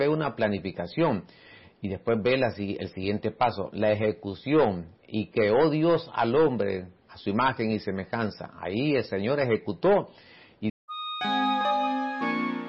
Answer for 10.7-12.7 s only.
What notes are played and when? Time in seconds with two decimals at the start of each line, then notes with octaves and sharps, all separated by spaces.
10.89 D#6
11.21 G#3 C4 F#5 G#5
11.61 C5 D5
12.21 F3 A#3 D4 C#6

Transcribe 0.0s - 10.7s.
ve una planificación y después ve el siguiente paso, la ejecución y creó Dios al hombre a su imagen y semejanza. Ahí el Señor ejecutó y